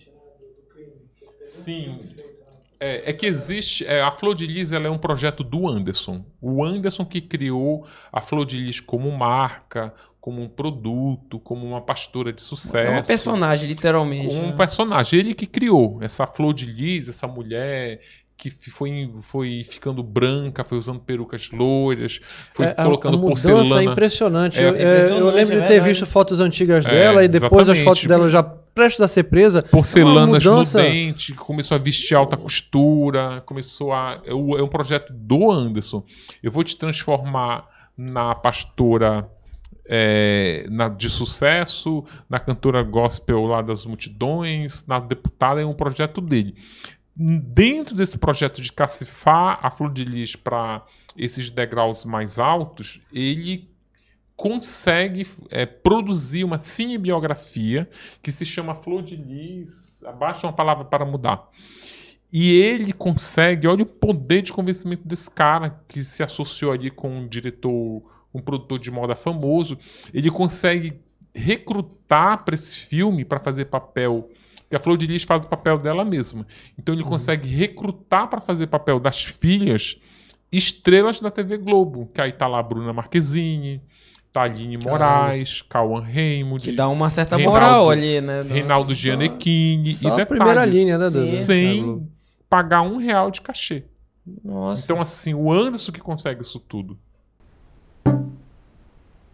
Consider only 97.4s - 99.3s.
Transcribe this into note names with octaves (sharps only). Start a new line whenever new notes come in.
C3 D#3 G3 C#4 D4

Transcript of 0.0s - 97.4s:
Sim. É, é que existe. é, a Flor de Lis ela é um projeto do Anderson. O Anderson que criou a Flor de Lis como marca, como um produto, como uma pastora de sucesso. É uma personagem, literalmente. um né? personagem. Ele que criou essa Flor de Lis, essa mulher que foi, foi ficando branca, foi usando perucas loiras, foi É, a- colocando a, mudança porcelana. é impressionante. É eu, é, impressionante, eu lembro é de ter verdade. visto fotos antigas É, dela e depois as exatamente. fotos dela já prestes a ser presa. porcelanas Uma mudança- no dente, começou a vestir alta costura, começou a. É é um projeto do Anderson. Eu vou te transformar na pastora é, na- de sucesso, na cantora gospel lá das multidões, na deputada, é um projeto dele. Dentro desse projeto de cacifar a flor de lis para esses degraus mais altos, ele consegue é, produzir uma cinebiografia que se chama Flor de Lis, abaixo uma palavra para mudar. E ele consegue, olha o poder de convencimento desse cara que se associou ali com um diretor, um produtor de moda famoso. Ele consegue recrutar para esse filme para fazer papel. Que a Flor de Lis faz o papel dela mesma. Então ele consegue recrutar para fazer papel das filhas estrelas da TV Globo. Que aí tá lá a Bruna Marquezine, tá a Aline Moraes, Cauã Raymond. Que dá uma certa Reinaldo- moral ali, né? Reinaldo Gianecchini. Só e a detalhes, primeira linha, né, Dudu? Sem Globo. pagar um real de cachê. Nossa. Então, assim, o Anderson que consegue isso tudo.